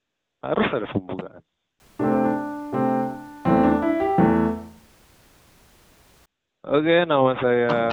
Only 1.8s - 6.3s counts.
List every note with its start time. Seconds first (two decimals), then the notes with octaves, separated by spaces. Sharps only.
1.99 C3 A3 C4 D4
2.12 C4
2.24 D4
2.73 C3 A3 C4
3.45 E2 E3 A3 C4
3.63 D4
3.82 E4
4.00 G4
4.18 E2 E3 A3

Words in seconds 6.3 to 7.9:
Oke, nama saya